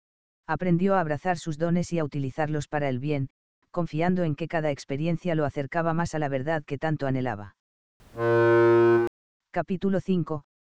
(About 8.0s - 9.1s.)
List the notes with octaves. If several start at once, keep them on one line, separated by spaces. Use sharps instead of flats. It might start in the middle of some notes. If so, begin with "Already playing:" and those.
A#2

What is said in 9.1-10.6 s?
Capítulo 5.